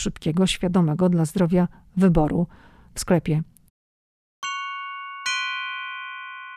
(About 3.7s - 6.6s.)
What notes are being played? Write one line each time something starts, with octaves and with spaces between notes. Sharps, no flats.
C#6 F#6 C#7 F7
C6 F#6 B6 D7 D#7 G7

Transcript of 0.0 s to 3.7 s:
szybkiego, świadomego dla zdrowia wyboru w sklepie